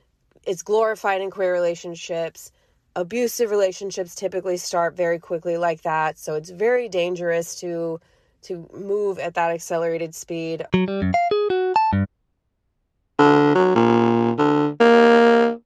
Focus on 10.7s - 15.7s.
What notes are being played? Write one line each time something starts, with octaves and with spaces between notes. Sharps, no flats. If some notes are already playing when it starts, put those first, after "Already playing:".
F#3
G3
F#2
F5
G#4
F#4
A5
G2
D3
F#3
A#2
D3
A#3